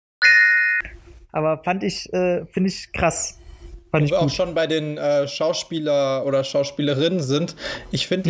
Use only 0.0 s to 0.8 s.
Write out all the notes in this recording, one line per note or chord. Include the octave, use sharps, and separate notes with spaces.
F#6 A6 A#6 C7 D#7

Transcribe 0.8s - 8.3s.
Aber fand ich, äh, finde ich krass. Fand Wo wir auch schon bei den äh, Schauspieler oder Schauspielerinnen sind. Ich finde mhm.